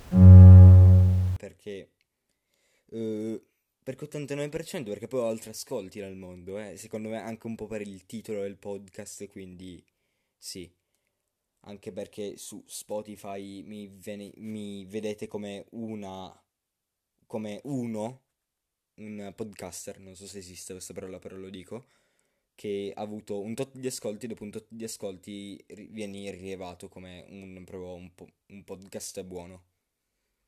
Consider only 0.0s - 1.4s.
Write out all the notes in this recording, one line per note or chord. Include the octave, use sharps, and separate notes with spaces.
F#2